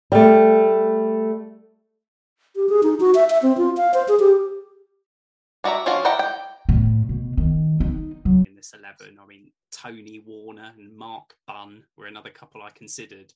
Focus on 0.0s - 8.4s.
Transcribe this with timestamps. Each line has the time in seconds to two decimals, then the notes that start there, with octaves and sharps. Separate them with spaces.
0.12 G3 A3
2.56 G4
2.69 G#4
2.83 D#4
3.00 F#4
3.15 E5
3.30 E5
3.43 C4
3.57 F4
3.77 F5
3.94 C5
4.08 G#4
4.20 G4
5.64 D4 F#4 D5 E5 A#5
5.86 F3 C#4 D4 F4 F#4
6.05 E4 D5 F#5 G5 A#5
6.19 G5
6.69 A2
7.09 B2
7.37 D#3
7.80 D#4
8.25 F#3